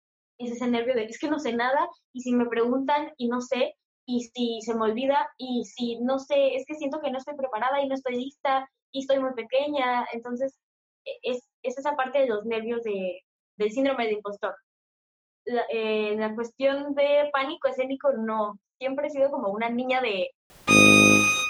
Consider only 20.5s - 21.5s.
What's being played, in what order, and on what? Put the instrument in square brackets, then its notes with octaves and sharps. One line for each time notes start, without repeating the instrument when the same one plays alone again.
[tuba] G#1 [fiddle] D#6